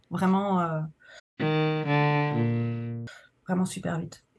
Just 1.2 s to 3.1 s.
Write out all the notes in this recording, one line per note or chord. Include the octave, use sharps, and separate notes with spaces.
D#3
D3
A#2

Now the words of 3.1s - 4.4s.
vraiment super vite.